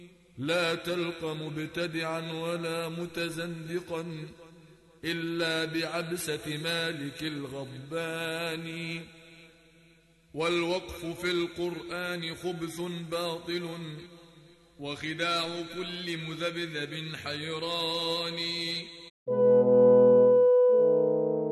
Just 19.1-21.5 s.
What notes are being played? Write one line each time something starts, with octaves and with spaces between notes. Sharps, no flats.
B2 G#3 B4
B4
D#3 A3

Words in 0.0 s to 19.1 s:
لا تلق مبتدعا ولا متزندقا إلا بعبسة مالك الغضبان والوقف في القرآن خبث باطل وخداع كل مذبذب حيران.